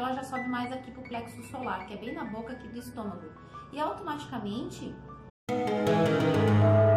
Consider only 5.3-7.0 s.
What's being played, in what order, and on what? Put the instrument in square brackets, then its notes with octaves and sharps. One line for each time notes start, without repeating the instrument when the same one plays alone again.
[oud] B3 [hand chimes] D#4
[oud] G#3
[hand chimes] D#4
[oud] E3
[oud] D#3 [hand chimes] C#4
[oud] D#3
[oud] G#2 [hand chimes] A4
[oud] G#2
[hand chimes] E5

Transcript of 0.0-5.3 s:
ela já sobe mais aqui para o plexo solar, que é bem na boca aqui do estômago. E automaticamente